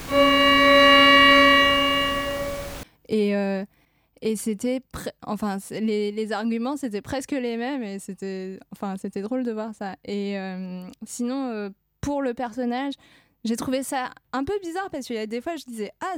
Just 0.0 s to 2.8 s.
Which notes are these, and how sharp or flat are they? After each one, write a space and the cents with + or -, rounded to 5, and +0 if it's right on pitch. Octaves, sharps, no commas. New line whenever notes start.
C#4 -15 C#5 +35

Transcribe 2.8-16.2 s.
Et, et c'était. Enfin, les, les arguments, c'était presque les mêmes. Et c'était enfin, c'était drôle de voir ça. Et sinon, pour le personnage. J'ai trouvé ça un peu bizarre parce qu'il y a des fois je disais ah